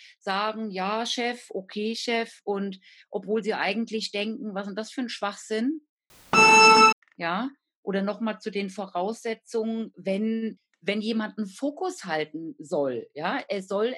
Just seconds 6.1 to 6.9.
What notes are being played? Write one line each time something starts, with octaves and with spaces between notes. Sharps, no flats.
A4 E6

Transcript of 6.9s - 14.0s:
Ja. Oder nochmal zu den Voraussetzungen, wenn wenn jemand einen Fokus halten soll, ja, er soll